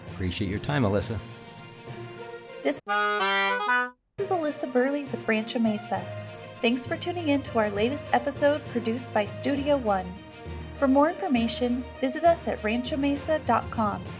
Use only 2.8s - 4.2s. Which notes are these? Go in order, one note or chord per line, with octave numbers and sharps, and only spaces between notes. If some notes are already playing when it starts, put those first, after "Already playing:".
G#3 G#4
G3 G4
B4
G#4
B3 B4